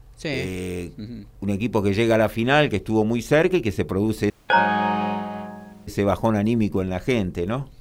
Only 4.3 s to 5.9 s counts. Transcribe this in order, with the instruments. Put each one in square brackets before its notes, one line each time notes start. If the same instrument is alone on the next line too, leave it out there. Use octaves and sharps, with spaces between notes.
[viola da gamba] G#2 F#3 D#4 [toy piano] C5 C#5 A#5 [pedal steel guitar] G#5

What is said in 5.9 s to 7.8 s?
ese bajón anímico en la gente, ¿no?